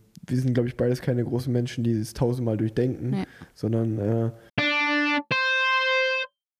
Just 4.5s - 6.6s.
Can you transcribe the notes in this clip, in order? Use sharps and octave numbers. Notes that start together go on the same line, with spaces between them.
D4
C5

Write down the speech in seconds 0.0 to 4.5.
wir sind, glaube ich, beides keine großen Menschen, die es tausendmal durchdenken, Nee. sondern äh,